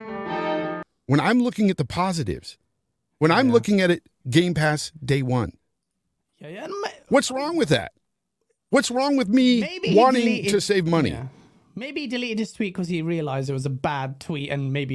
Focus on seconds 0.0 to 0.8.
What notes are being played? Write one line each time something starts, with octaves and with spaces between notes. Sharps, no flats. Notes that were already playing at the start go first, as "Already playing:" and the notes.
Already playing: A3
G3
F3 D#4 A4 D#5 G5
F3